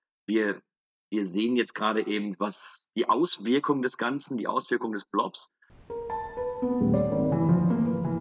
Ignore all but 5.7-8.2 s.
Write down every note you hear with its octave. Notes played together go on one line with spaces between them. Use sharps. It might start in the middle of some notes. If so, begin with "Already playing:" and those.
A#4
A5
B4
B3
D#1
D5
G#1
E3
F3
A#3
B4
E3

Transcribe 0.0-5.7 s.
wir wir sehen jetzt gerade eben, was die Auswirkung des Ganzen, die Auswirkung des Blobs,